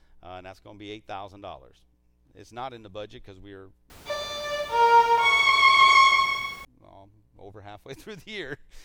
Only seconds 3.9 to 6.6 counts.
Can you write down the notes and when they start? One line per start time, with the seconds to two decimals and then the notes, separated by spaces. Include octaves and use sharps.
4.07 D5
4.71 A#4
5.21 C#6